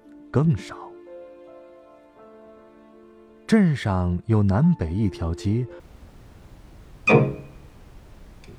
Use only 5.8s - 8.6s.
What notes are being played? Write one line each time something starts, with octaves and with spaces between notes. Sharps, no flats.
C#2 D#3 F3 D6 D#6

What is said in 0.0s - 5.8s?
更少。镇上有南北一条街，